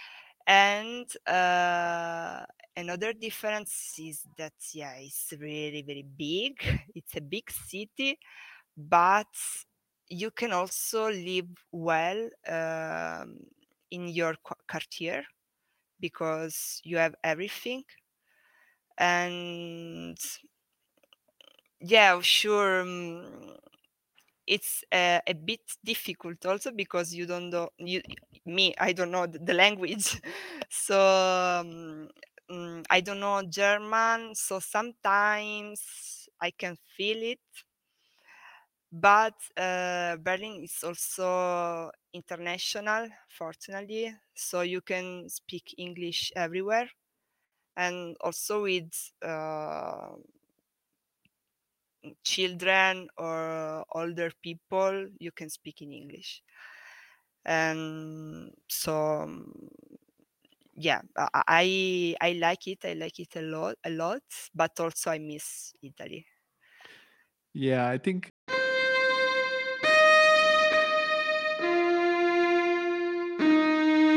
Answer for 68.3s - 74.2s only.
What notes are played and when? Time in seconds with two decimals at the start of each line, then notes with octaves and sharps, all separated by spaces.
68.50 C5
69.83 D#5
70.72 D#5
71.61 F4
73.39 D#4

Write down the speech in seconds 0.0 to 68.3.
And uh, another difference is that yeah it's really very big it's a big city but you can also live well um, in your quartier because you have everything and yeah sure um, it's a, a, bit difficult also because you don't know you me i don't know the, language so um, um, I don't know German, so sometimes I can feel it. But uh, Berlin is also international, fortunately, so you can speak English everywhere, and also with uh, children or older people, you can speak in English. And so um, yeah, I I like it. I like it a lot, a lot. But also I miss Italy. Yeah, I think.